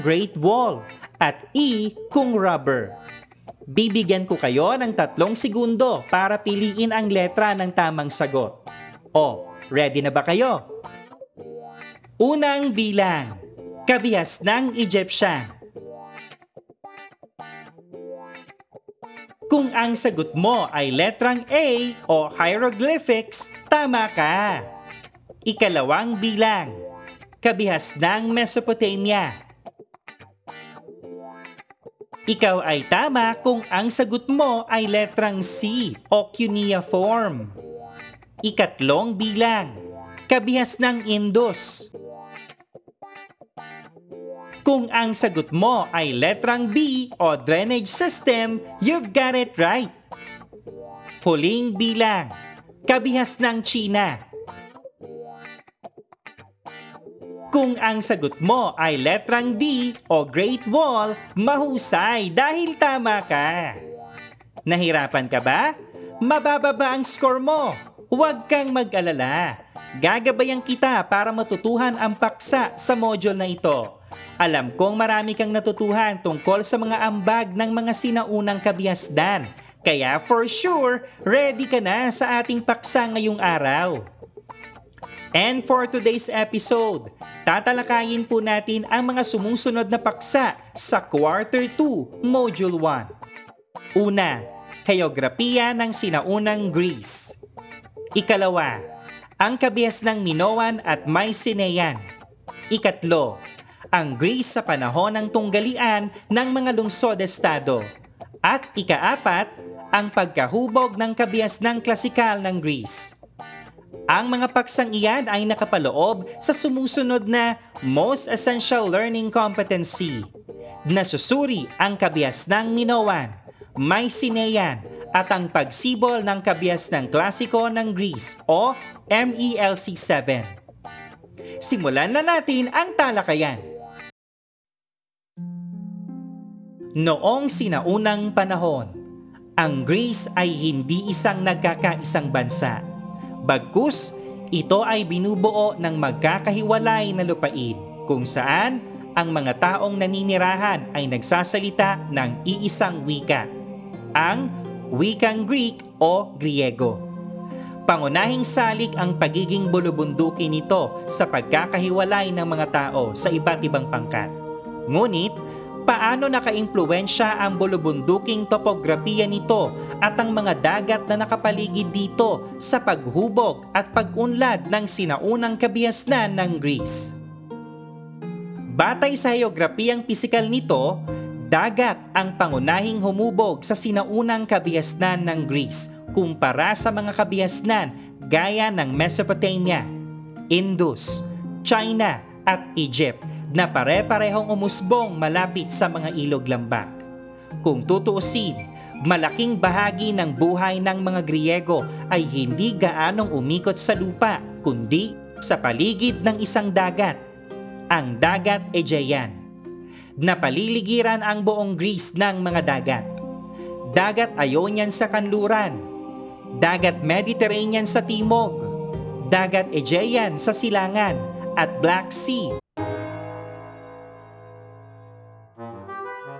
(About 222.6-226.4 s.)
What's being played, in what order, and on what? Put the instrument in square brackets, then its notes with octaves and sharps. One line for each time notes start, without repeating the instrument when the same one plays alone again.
[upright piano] A1 G#4 G#5 [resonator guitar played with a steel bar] D#4
[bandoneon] A#2
G2
G4
B4
C#3